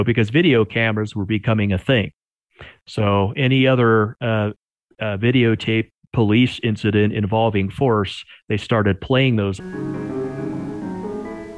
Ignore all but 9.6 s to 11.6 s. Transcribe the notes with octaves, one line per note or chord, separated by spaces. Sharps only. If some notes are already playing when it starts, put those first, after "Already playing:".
Already playing: F#3
G#2 C#3
G#2 C4
C3
C#3
C3
G#2 E3
F#2
A2
G#2
F#3 C4
A2 G#3
A3 E4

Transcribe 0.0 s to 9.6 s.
because video cameras were becoming a thing, so any other uh, uh, videotape police incident involving force, they started playing those